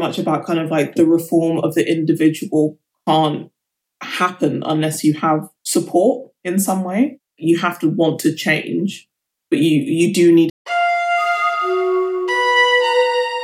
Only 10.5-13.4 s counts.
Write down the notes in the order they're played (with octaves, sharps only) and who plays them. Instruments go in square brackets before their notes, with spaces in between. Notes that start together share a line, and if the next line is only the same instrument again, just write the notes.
[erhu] F5
[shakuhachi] D#6
F#4
[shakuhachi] B4 [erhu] B5
[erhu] A#5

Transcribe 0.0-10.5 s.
much about kind of like the reform of the individual can't happen unless you have support in some way. You have to want to change, but you, you do need